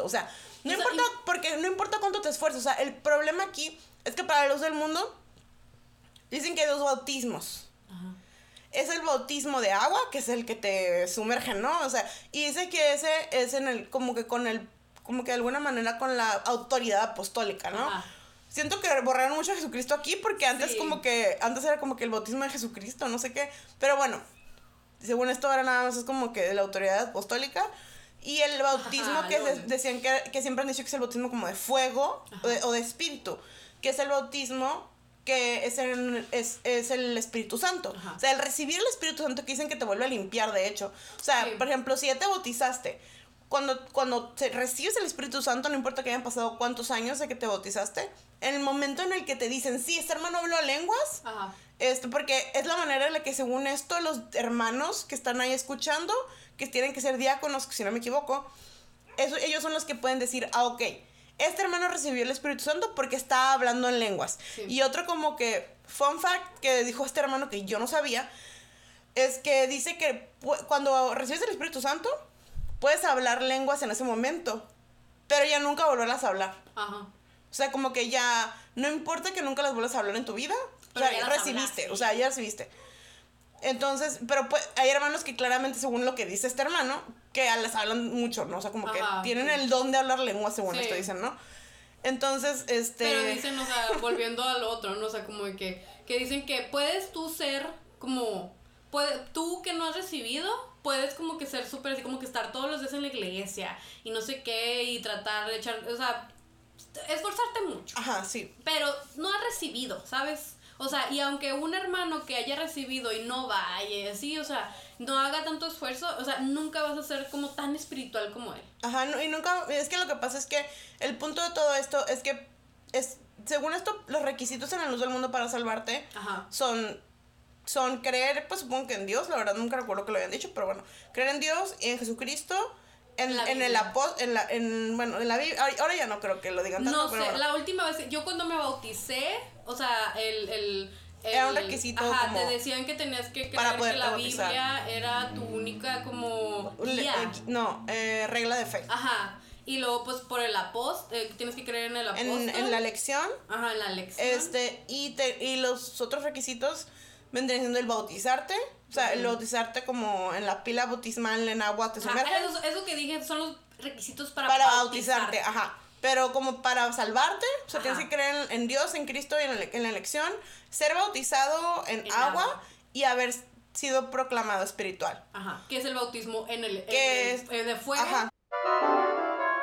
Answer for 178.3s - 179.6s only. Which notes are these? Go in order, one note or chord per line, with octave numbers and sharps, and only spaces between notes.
B4 D5 F5
F4 F#4 D#5 E5 E6 F6
C4 D4 F4 G4 A4
F#4 D5 F5
E4 F5
F4 C#5